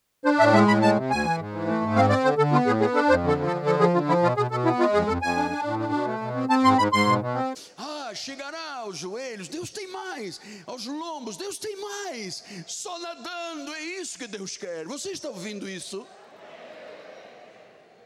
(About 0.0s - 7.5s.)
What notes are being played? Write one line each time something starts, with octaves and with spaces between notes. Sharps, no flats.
D4 C5
A2 E5
G#3 E5
A2 B5
G#3 A5
C3
D2 G#5
E3
G#2
E3
A3
G#2
C4 F5
C4 D5
D3 C5
D3 A4
B3 F4
A2 G#4
B3 G#4
D4 A4
F2 C5
D3 A4
F3
A4
D3
F3 A4
F3 G#4
D3 F4
F3 E4
B2 F4
B2 G#4
B2 A4
B3 E4
G#3 F4
F2 G#4
F2 A4
F2 G#5
D4
D4
A2
D4
B2
A3
B2
C4
C4 A5
G#2 C6
G#2 B5
G#2 C6
B2
B2
C4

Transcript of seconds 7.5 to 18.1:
Ah, chegará aos joelhos, Deus tem mais. Aos lombos, Deus tem mais. Só nadando, é isso que Deus quer. Você está ouvindo isso?